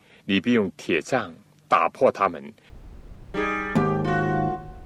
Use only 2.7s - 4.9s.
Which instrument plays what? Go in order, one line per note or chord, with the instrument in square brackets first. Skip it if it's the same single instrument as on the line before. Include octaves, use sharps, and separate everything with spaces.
[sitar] G3 D#4 G#4
[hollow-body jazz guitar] D#2 G#2 [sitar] G4
[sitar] F4 F#4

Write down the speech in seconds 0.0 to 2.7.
你必用铁杖打破他们。”